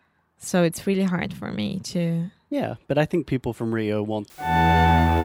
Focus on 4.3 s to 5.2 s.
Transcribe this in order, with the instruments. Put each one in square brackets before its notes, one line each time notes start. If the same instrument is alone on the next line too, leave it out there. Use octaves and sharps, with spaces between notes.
[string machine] E2 [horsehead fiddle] F#5 A5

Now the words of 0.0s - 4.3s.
So it's really hard for me to Yeah, but I think people from Rio want